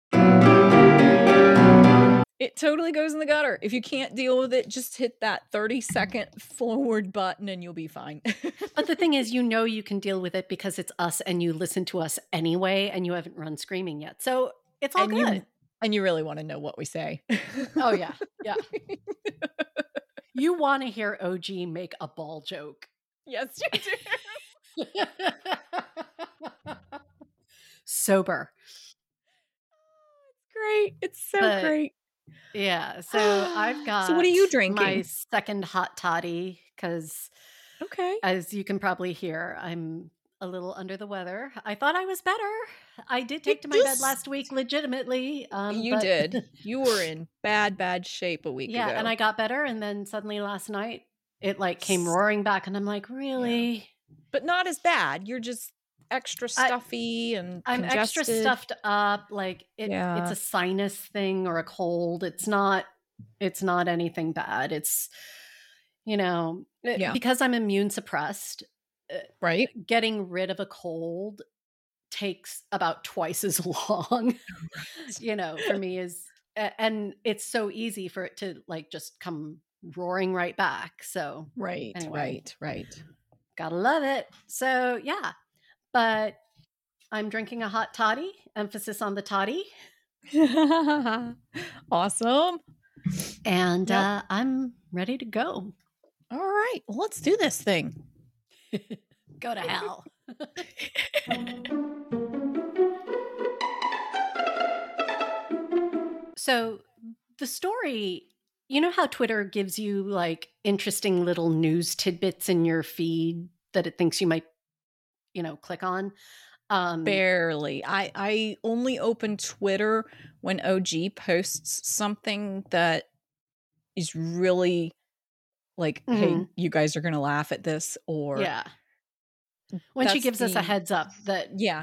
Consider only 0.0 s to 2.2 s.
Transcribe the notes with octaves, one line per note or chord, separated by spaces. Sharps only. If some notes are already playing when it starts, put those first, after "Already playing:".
A#2 F#3 B3 E4
G3 C#4 E4 G4
D3 A#3 E4 G4
G3 A#3 C#4
G3 C#4 G4
B2 F#3 B3
B2 G3 B3 D4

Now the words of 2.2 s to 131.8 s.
It totally goes in the gutter. If you can't deal with it, just hit that 30 second forward button and you'll be fine. but the thing is, you know, you can deal with it because it's us and you listen to us anyway, and you haven't run screaming yet. So it's all and good. You, and you really want to know what we say. oh, yeah. Yeah. you want to hear OG make a ball joke. Yes, you do. Sober. Oh, it's great. It's so but, great. Yeah. So I've got. So what are you drinking? My second hot toddy because. Okay. As you can probably hear, I'm a little under the weather. I thought I was better. I did take to my just, bed last week legitimately. Um, you but, did. You were in bad, bad shape a week ago. yeah, ago. and I got better. And then suddenly last night, it like came roaring back. And I'm like, really? Yeah. But not as bad. You're just extra stuffy I, and I'm extra stuffed up. Like it, yeah. it's a sinus thing or a cold. It's not. It's not anything bad. It's you know yeah. because I'm immune suppressed. Uh, right. Getting rid of a cold takes about twice as long. you know, for me is and it's so easy for it to like just come roaring right back. So right, anyway, right, right. Gotta love it. So yeah, but I'm drinking a hot toddy, emphasis on the toddy. awesome. And yep. uh, I'm ready to go. All right, well, let's do this thing. go to hell. so, the story you know how Twitter gives you like interesting little news tidbits in your feed that it thinks you might you know click on um barely. I i only open twitter when og posts something that is really like mm-hmm. hey you guys are gonna laugh at this or yeah. When she gives the, us a heads up that yeah.